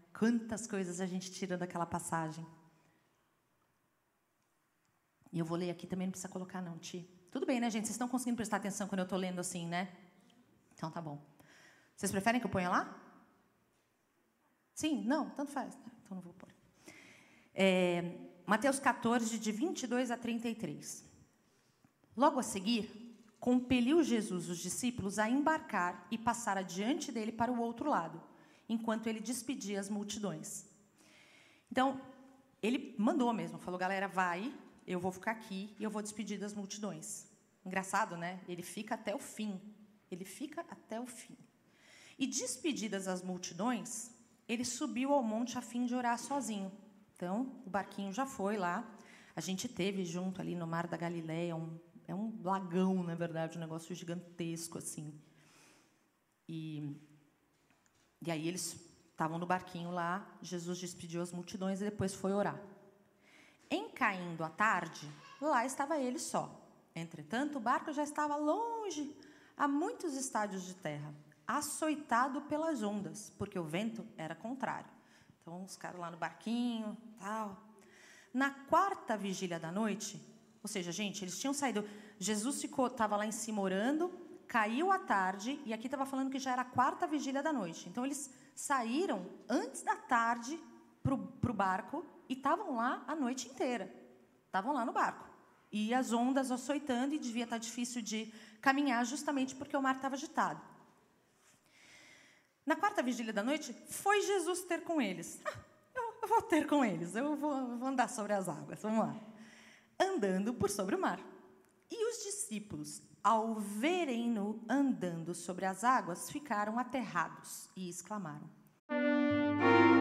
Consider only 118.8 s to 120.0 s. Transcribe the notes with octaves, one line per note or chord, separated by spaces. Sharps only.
B3 D4
G#2
C4 E4 F4 A#4 C#6 D7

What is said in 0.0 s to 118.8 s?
Quantas coisas a gente tira daquela passagem. E eu vou ler aqui também, não precisa colocar, não, Ti. Tudo bem, né, gente? Vocês estão conseguindo prestar atenção quando eu estou lendo assim, né? Então tá bom. Vocês preferem que eu ponha lá? Sim? Não? Tanto faz. Então não vou pôr. É, Mateus 14, de 22 a 33. Logo a seguir, compeliu Jesus os discípulos a embarcar e passar adiante dele para o outro lado, enquanto ele despedia as multidões. Então, ele mandou mesmo, falou: galera, vai, eu vou ficar aqui e eu vou despedir das multidões. Engraçado, né? Ele fica até o fim. Ele fica até o fim. E despedidas as multidões, ele subiu ao monte a fim de orar sozinho. Então, o barquinho já foi lá. A gente teve junto ali no Mar da Galileia um é um lagão, na verdade, um negócio gigantesco assim. E e aí eles estavam no barquinho lá, Jesus despediu as multidões e depois foi orar. Em caindo a tarde, lá estava ele só. Entretanto, o barco já estava longe, a muitos estádios de terra, açoitado pelas ondas, porque o vento era contrário. Então, os caras lá no barquinho, tal. Na quarta vigília da noite, ou seja, gente, eles tinham saído. Jesus estava lá em cima orando, caiu a tarde, e aqui estava falando que já era a quarta vigília da noite. Então, eles saíram antes da tarde para o barco e estavam lá a noite inteira. Estavam lá no barco. E as ondas açoitando, e devia estar difícil de caminhar, justamente porque o mar estava agitado. Na quarta vigília da noite, foi Jesus ter com eles. Ah, eu, vou ter com eles, eu vou, vou andar sobre as águas, vamos lá. Andando por sobre o mar. E os discípulos, ao verem-no andando sobre as águas, ficaram aterrados e exclamaram: